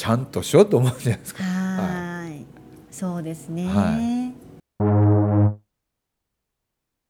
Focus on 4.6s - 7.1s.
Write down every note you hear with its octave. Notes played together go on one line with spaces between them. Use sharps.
G#2